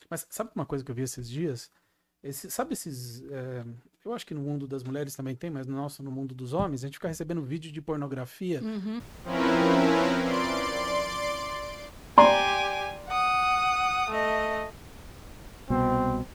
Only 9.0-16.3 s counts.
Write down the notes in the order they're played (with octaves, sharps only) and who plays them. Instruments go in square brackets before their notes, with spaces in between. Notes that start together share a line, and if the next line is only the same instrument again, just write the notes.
[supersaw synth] F3 C4 C#4 E4 A#4 B4
D5 C6 D7
[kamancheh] G4 G#5 [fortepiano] D5 A#5 C6
[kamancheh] F#5 D#6
A3 D#5
[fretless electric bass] C2 B2 [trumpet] C4